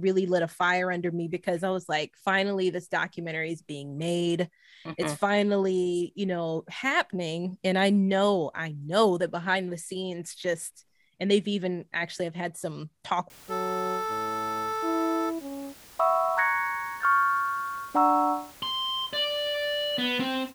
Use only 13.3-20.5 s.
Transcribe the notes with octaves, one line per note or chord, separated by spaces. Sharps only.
F#3 A4
A2
E4
C#4
E5 F#5 B5 C#6 D#6 E6
A#5 C#6 F#6 G#6 A#6 C#7
C#6 F6 G6 A6
D4 D5 F#5 A#5 C#6 E6
C6
D5
B3
C4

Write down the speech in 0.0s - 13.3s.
really lit a fire under me because I was like finally this documentary is being made it's mm-hmm. finally you know happening and I know I know that behind the scenes just and they've even actually have had some talk